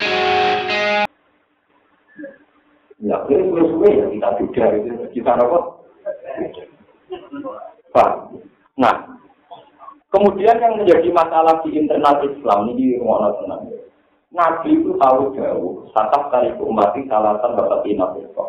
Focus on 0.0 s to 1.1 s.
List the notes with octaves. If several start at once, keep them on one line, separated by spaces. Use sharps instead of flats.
G#3 F#4
G#3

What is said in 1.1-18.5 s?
Ya, ini suwe ya kita juga itu kita apa? Pak. Nah, kemudian yang menjadi masalah di internal Islam ini di rumah tenang. Nabi itu tahu jauh, satap dari umat itu alasan bapak